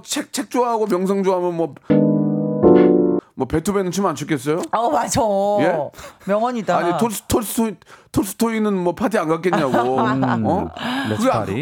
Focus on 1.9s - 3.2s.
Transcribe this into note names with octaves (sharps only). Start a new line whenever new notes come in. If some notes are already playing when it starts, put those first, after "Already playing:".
Already playing: D#3 G#3 B3 D4
F#3 B3 D4 F4 A4